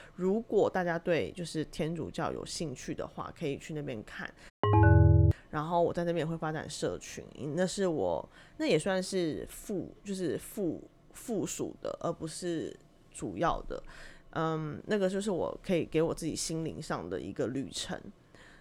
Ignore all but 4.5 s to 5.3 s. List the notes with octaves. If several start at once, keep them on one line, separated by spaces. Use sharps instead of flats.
G#2
E2
D3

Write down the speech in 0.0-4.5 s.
如果大家对就是天主教有兴趣的话，可以去那边看。